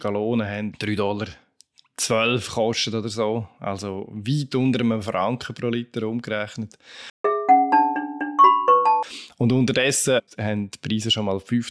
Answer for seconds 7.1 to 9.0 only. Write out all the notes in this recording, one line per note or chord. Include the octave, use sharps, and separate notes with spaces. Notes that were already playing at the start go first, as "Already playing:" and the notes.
G#4 E5
C#4 F#5
D4 A5
D4
D4
C#6
F#4 B5
B4 C#6
A5